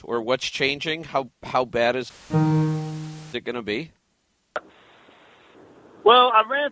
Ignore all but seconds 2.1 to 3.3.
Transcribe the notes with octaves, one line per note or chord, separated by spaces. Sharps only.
D#3